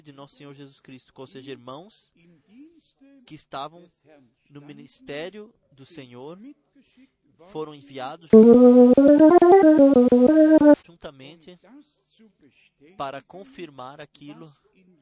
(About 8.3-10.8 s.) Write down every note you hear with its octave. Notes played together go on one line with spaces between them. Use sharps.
A3
A#3
B3
C#4
D4
D#4
F4
F4
G4
D#4
C#4
B3
B3
D#4
D4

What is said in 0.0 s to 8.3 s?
de nosso Senhor Jesus Cristo, ou seja, irmãos que estavam no ministério do Senhor, foram enviados